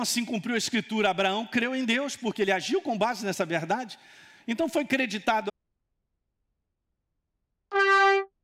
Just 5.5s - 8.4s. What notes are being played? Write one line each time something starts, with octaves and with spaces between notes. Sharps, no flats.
G4